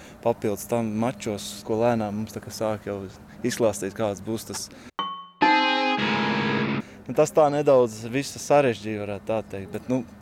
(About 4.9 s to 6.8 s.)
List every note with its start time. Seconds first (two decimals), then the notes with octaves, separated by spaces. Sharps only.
4.99 C#6
5.42 C4 D#4 G#4
5.99 C#2 A2 G#4 A#4